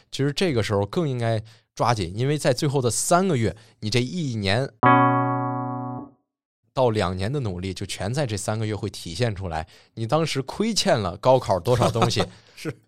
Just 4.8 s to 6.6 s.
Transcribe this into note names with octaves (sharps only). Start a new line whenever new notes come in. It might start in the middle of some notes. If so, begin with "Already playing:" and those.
B2 C#4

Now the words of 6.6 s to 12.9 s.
到两年的努力就全在这三个月会体现出来。你当时亏欠了高考多少东西，是